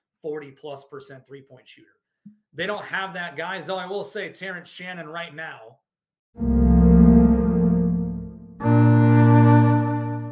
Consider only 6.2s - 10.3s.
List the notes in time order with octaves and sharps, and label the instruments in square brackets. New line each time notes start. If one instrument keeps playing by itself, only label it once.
[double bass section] C2 G#2 F3 A3 A#3
[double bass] A#2 D4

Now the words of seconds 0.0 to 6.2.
40 plus percent three point shooter. They don't have that guy, though I will say Terrence Shannon right now